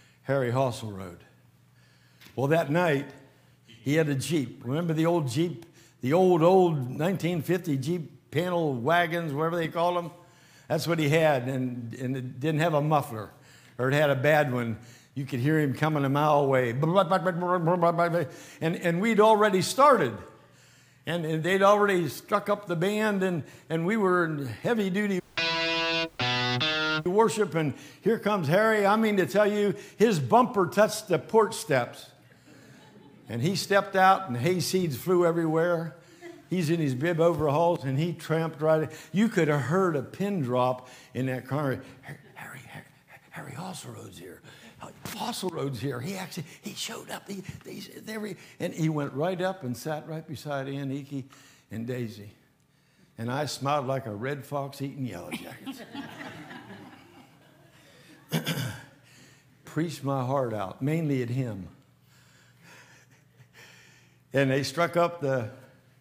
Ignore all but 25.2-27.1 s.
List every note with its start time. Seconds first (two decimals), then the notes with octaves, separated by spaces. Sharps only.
25.38 E4 B4
26.21 B2 B3
26.62 D#3